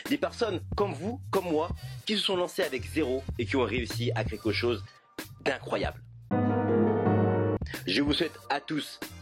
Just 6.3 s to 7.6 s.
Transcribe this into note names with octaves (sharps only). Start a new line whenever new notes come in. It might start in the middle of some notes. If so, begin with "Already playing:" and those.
G#2 B3 B4
A#3 A#4
F3 G#3 A#3 A#4
A3 A4
G#2 F#3 F#4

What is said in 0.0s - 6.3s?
Des personnes comme vous, comme moi, qui se sont lancées avec zéro et qui ont réussi à quelque chose d'incroyable.